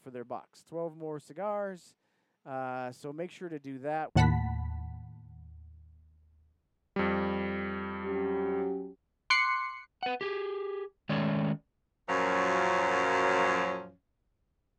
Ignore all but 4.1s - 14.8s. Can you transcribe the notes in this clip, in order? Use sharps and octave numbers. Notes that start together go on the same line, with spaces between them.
D#2 A2 F#5 A5 B5 B6
F2 G3
F#3 C#4 G4
C6 D6 F#6 C7 C#7
B4 F#5
G4 G#4
D#3 G#3 A3 C#4 C#5 D5
F#2 A#2 F3 F#3 C#4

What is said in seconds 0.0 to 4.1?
for their box. 12 more cigars. Uh, so make sure to do that.